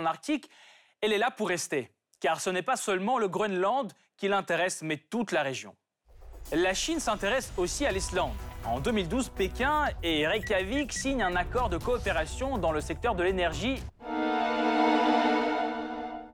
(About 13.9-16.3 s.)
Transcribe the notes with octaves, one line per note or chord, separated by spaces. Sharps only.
A#3 B3 D#4 A4 F5 F#5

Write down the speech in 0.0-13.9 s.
en Arctique, elle est là pour rester. Car ce n'est pas seulement le Groenland qui l'intéresse, mais toute la région. La Chine s'intéresse aussi à l'Islande. En 2012, Pékin et Reykjavik signent un accord de coopération dans le secteur de l'énergie